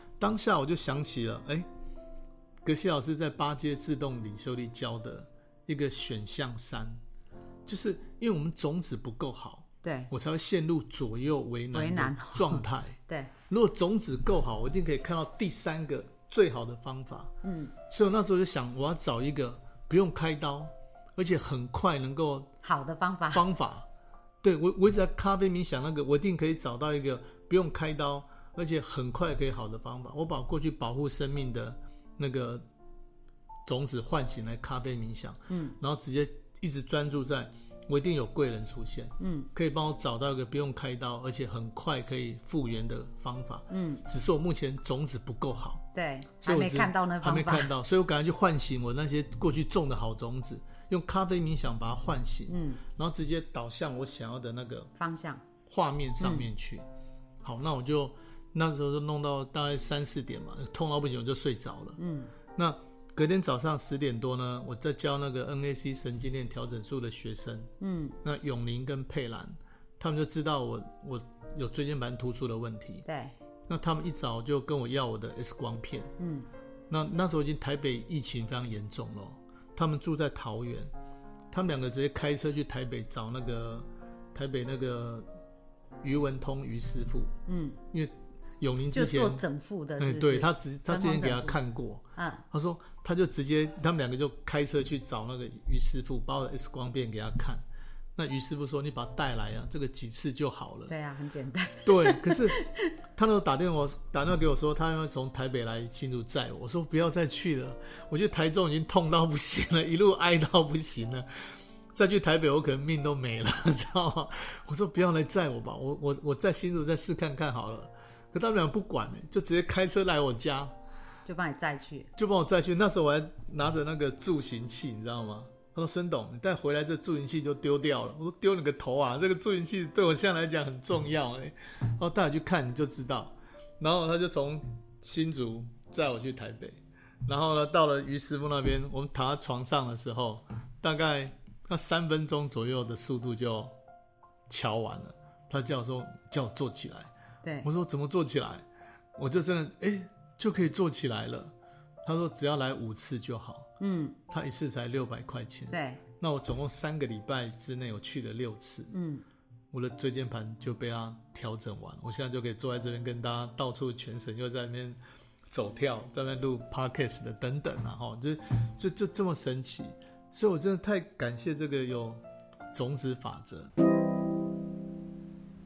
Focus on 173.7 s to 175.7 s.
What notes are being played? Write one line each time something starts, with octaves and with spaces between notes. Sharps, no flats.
E3 G3 C4 E4 D#5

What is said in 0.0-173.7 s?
当下我就想起了，哎，葛西老师在八阶自动领袖力教的一个选项三，就是因为我们种子不够好，对我才会陷入左右为难的为难状态。对，如果种子够好，我一定可以看到第三个最好的方法。嗯，所以我那时候就想，我要找一个不用开刀，而且很快能够好的方法。方法。对我，我一直在咖啡冥想那个，我一定可以找到一个不用开刀，而且很快可以好的方法。我把过去保护生命的那个种子唤醒来咖啡冥想，嗯，然后直接一直专注在，我一定有贵人出现，嗯，可以帮我找到一个不用开刀，而且很快可以复原的方法。嗯，只是我目前种子不够好。对，所以我还没看到那还方法。没看到，所以我赶快去唤醒我那些过去种的好种子，用咖啡冥想把它唤醒，嗯，然后直接导向我想要的那个方向。画面上面去。好，那我就那时候就弄到大概三四点嘛，痛到不行我就睡着了。嗯，那 隔天早上十点多呢，我在教那个 NAC 神经链调整术的学生，嗯，那永宁跟佩兰，他们就知道我我有椎间盘突出的问题，对，那他们一早就跟我要我的 X 光片。嗯，那那时候已经台北疫情非常严重了，他们住在桃园，他们两个直接开车去台北找那个台北那个于文通于师傅，嗯，因为 永宁就之前做整副的嗯，对他直他之前给他看过，嗯，他说他就直接他们两个就开车去找那个于师傅，把我的 X 光片给他看。那于师傅说：“你把它带来啊，这个几次就好了。对啊，很简单，” 对，可是他那时候打电话打电话给我说，他要从台北来新竹载我。我说不要再去了，我觉得台中已经痛到不行了，一路哀到不行了。再去台北，我可能命都没了， 知道吗？我说不要来载我吧，我我我在新竹再试看看好了。可他们俩不管呢，就直接开车来我家，就帮你载去。就帮我载去。那时候我还拿着那个助行器，你知道吗？他说：“孙董，你带回来这助行器就丢掉了。”我说：“丢你个头啊！这个助行器对我现在来讲很重要哎。”然后带我去看你就知道。然后他就从新竹载我去台北，然后呢，到了于师傅那边，我们躺在床上的时候，大概那三分钟左右的速度就敲完了。他叫我说：“叫我坐起来。”对，我说怎么做起来？我就真的哎、就可以做起来了。他说只要来五次就好，嗯，他一次才六百块钱。对，那我总共三个礼拜之内我去了六次，嗯，我的椎间盘就被他调整完，我现在就可以坐在这边跟大家到处全省又在那边 走跳，在那边录 podcast 的等等啊，哈，就 就就这么神奇，所以我真的太感谢这个有种子法则。